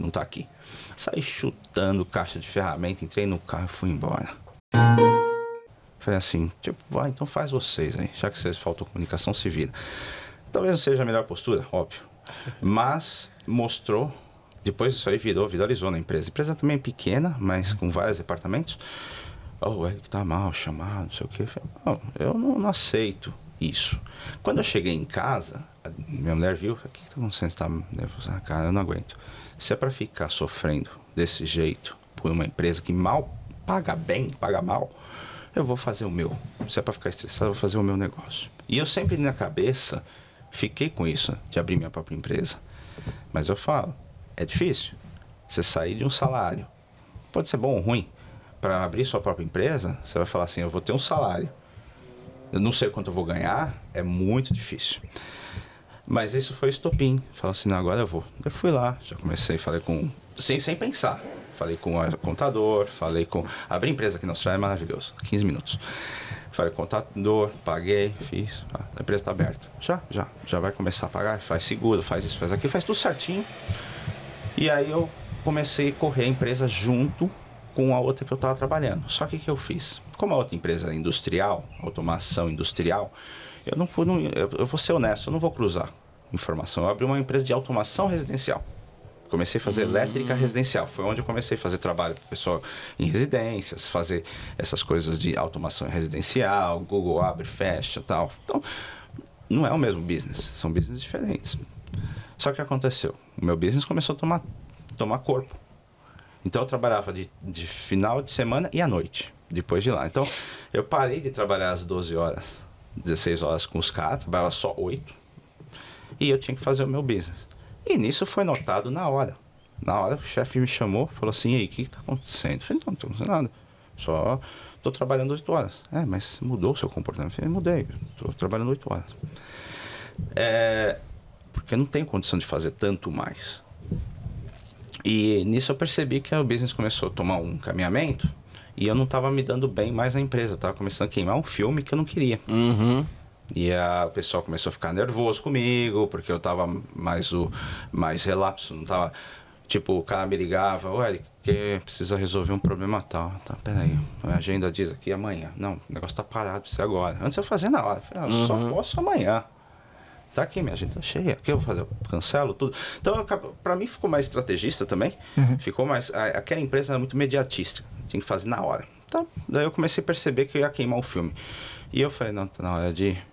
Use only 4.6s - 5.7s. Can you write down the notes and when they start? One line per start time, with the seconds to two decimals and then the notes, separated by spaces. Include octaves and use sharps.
4.74 A#2
4.98 A#4